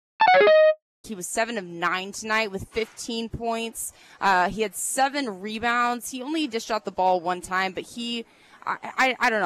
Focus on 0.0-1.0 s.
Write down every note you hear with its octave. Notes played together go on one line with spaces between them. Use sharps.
A5
F#5
C#5
G#4
D#5